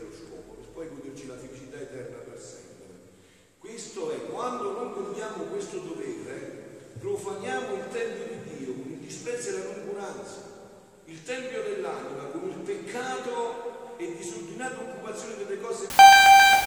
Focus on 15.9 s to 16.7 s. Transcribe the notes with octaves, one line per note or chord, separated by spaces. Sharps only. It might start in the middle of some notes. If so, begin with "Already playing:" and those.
G5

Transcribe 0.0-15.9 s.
è lo scopo, e poi goderci la felicità eterna per sempre. Questo è quando non compiamo questo dovere, profaniamo il Tempio di Dio con il disprezzo e la noncuranza. Il Tempio dell'anima con il peccato e disordinata occupazione delle cose